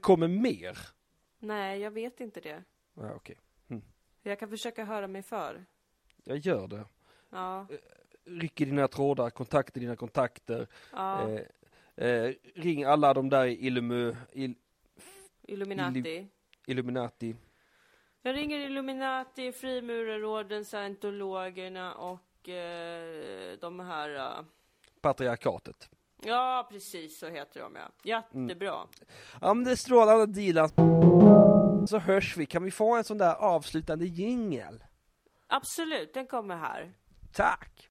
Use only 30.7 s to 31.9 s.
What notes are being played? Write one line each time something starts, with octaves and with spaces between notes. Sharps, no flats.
E3
F3
G#3
G3